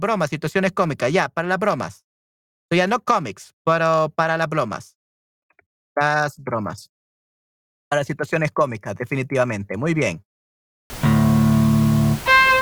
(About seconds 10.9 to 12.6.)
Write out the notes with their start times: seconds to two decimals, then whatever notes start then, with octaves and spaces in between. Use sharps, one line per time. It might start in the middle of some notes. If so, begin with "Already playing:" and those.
11.03 D2 A2
12.27 C5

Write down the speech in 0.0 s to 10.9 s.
bromas, situaciones cómicas. Ya, para las bromas. So, ya no comics, pero para las bromas. Las bromas para situaciones cómicas, definitivamente. Muy bien.